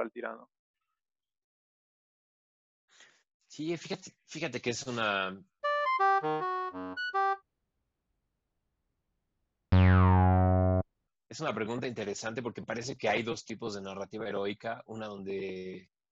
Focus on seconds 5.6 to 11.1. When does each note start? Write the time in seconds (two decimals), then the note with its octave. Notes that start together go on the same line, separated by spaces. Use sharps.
5.64 D5
5.86 C6
6.00 G4
6.22 D#3
6.40 F#4
6.72 F#2
6.97 F#6
7.14 G4
9.72 F#2